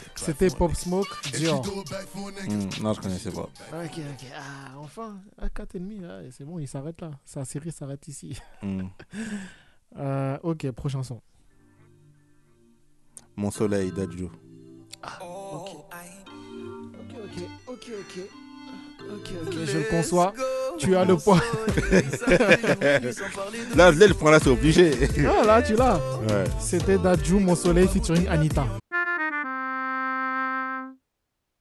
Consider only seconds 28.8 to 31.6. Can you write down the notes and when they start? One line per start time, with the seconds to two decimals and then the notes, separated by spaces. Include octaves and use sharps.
28.93 F4
29.05 F4
29.18 D#4
29.31 D4
29.44 C4